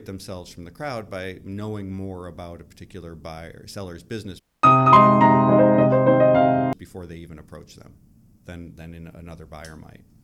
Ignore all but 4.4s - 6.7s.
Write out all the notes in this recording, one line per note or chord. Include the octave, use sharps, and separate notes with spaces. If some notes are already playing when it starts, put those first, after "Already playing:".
C3 D#6
D#6
G#3 D#4 C6
C3 A#5
G#3 D#4 D#5
C5
C3 D#5
C5
D#3 C4 D#4 C5
D#5
C3 F5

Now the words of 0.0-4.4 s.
themselves from the crowd by knowing more about a particular buyer seller's business